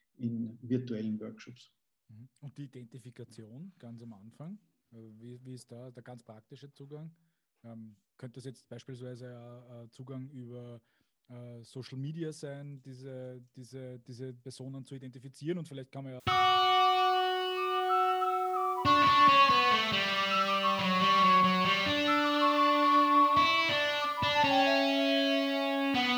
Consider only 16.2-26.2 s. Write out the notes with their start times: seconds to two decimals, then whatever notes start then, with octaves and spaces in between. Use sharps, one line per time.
16.27 F#4 D6 E6
17.57 D6
17.89 E6
18.21 E6
18.53 E6
18.56 D6
18.77 B5
18.85 D4 C#6
19.02 E4
19.07 D4
19.28 C#4
19.50 B3
19.71 A3
19.93 G3
20.14 D6
20.31 E6
20.47 D6
20.63 C#6
20.76 F#3 B5
20.89 C#6
21.00 G3
21.22 F#3
21.43 F#3
21.65 G3
21.86 D4
22.08 E6
22.24 D6
22.41 C#6
22.57 C#6
23.37 E4
23.69 D4
24.01 D6
24.17 B5
24.23 D4
24.34 A5
24.44 C#4
24.50 G5
24.66 E5
25.95 B3 F#5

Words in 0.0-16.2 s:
in, virtuellen Workshops. Mhm. Und die Identifikation ganz am Anfang, äh, wie, wie ist da der ganz praktische Zugang? Ähm, könnte das jetzt beispielsweise ein Zugang über äh, Social Media sein, diese, diese, diese Personen zu identifizieren und vielleicht kann man ja